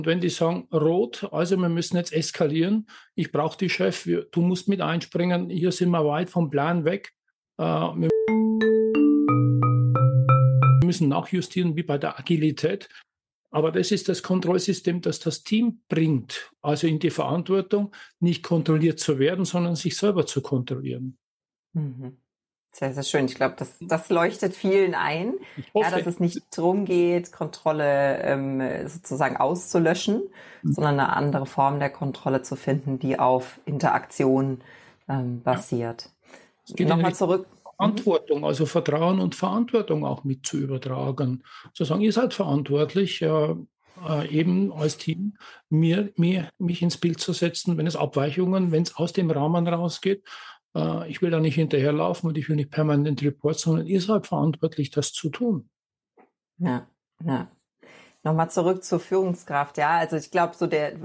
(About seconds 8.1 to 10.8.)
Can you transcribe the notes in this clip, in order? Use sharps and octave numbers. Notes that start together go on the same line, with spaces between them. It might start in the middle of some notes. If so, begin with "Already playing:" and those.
Already playing: A4
A3
A4
D4
B2
B2
C3
C3
C3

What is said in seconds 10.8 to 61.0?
müssen nachjustieren wie bei der Agilität. Aber das ist das Kontrollsystem, das das Team bringt, also in die Verantwortung, nicht kontrolliert zu werden, sondern sich selber zu kontrollieren. Mhm. Sehr, sehr schön. Ich glaube, das, das leuchtet vielen ein, ja, dass es nicht darum geht, Kontrolle ähm, sozusagen auszulöschen, mhm. sondern eine andere Form der Kontrolle zu finden, die auf Interaktion ähm, basiert. Ja. Nochmal zurück. Verantwortung, also Vertrauen und Verantwortung auch mit zu übertragen. Zu sagen, ihr seid verantwortlich, äh, äh, eben als Team, mir, mir, mich ins Bild zu setzen, wenn es Abweichungen, wenn es aus dem Rahmen rausgeht äh, ich will da nicht hinterherlaufen und ich will nicht permanent Report, sondern ihr seid verantwortlich, das zu tun. Ja, ja. Nochmal zurück zur Führungskraft. Ja, also ich glaube, so der,